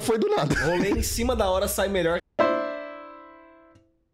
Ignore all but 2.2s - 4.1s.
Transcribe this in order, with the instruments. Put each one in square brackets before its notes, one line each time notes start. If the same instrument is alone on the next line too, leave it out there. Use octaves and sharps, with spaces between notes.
[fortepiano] D4 E4 C5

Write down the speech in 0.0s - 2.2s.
foi do nada. Rolê em cima da hora sai melhor